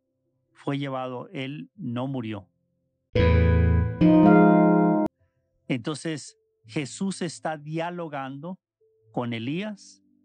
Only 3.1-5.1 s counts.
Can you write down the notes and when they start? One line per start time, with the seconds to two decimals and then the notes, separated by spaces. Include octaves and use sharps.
3.16 E2 A2 B4
4.01 F3 D#4 F4
4.23 G#3 F5